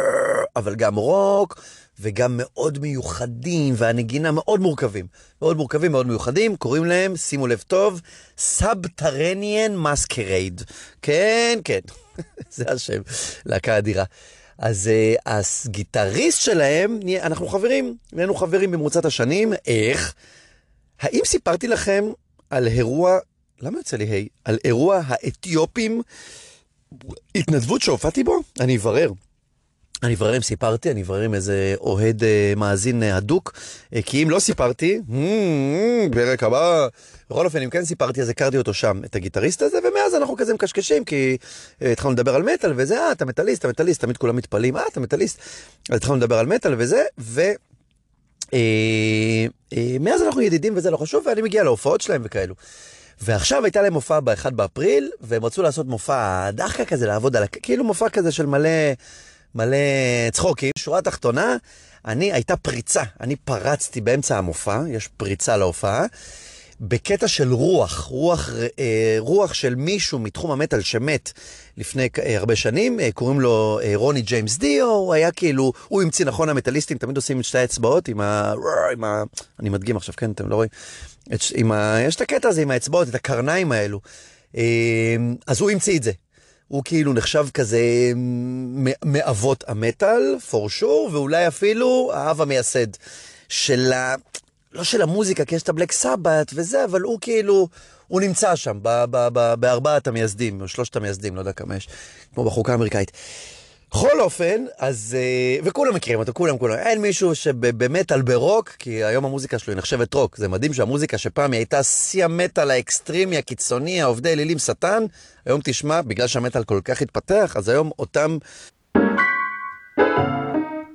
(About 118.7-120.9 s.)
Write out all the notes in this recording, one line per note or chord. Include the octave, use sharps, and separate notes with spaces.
G3 G#3 A#3 C#4 D#4 A4
C6 C#6 F#6 G6 B6
D4 E4 G#4 A4 B4 C5
A1 C#3 B3 A4 F5
D#4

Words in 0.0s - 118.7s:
אבל גם רוק, וגם מאוד מיוחדים, והנגינה מאוד מורכבים. מאוד מורכבים, מאוד מיוחדים, קוראים להם, שימו לב טוב, Subterranean Masquerade. כן, כן, זה השם, להקה אדירה. אז הגיטריסט שלהם, אנחנו חברים, נהיינו חברים במרוצת השנים, איך? האם סיפרתי לכם על אירוע, למה יוצא לי היי? על אירוע האתיופים, התנדבות שהופעתי בו? אני אברר. אני אברר אם סיפרתי, אני אברר עם איזה אוהד אה, מאזין אה, הדוק, אה, כי אם לא סיפרתי, פרק הבא, בכל אופן, אם כן סיפרתי, אז הכרתי אותו שם, את הגיטריסט הזה, ומאז אנחנו כזה מקשקשים, כי התחלנו לדבר על מטאל וזה, אה, אתה מטאליסט, אתה מטאליסט, תמיד כולם מתפלאים, אה, אתה מטאליסט. אז התחלנו לדבר על מטאל וזה, ו... מאז אנחנו ידידים וזה לא חשוב, ואני מגיע להופעות שלהם וכאלו. ועכשיו הייתה להם מופע ב-1 באפריל, והם רצו לעשות מופע דחקה כזה, לעבוד על, כאילו מופע כזה של מלא... מלא צחוקים. שורה תחתונה, אני, הייתה פריצה, אני פרצתי באמצע המופע, יש פריצה להופעה, בקטע של רוח, רוח, אה, רוח של מישהו מתחום המטאל שמת לפני אה, הרבה שנים, אה, קוראים לו רוני ג'יימס דיו, הוא היה כאילו, הוא המציא נכון המטאליסטים, תמיד עושים את שתי האצבעות עם ה... עם ה אני מדגים עכשיו, כן, אתם לא רואים? את, עם ה, יש את הקטע הזה עם האצבעות, את הקרניים האלו. אז הוא המציא את זה. הוא כאילו נחשב כזה מאבות המטאל, for sure, ואולי אפילו האב המייסד של ה... לא של המוזיקה, כי יש את ה Black Sabbath וזה, אבל הוא כאילו, הוא נמצא שם, בארבעת המייסדים, או שלושת המייסדים, לא יודע כמה יש, כמו בחוקה האמריקאית. בכל אופן, אז, אה, וכולם מכירים אותו, כולם, כולם, אין מישהו שבמטאל ברוק, כי היום המוזיקה שלו היא נחשבת רוק, זה מדהים שהמוזיקה שפעם היא הייתה שיא המטאל האקסטרימי, הקיצוני, העובדי אלילים שטן, היום תשמע, בגלל שהמטאל כל כך התפתח, אז היום אותם,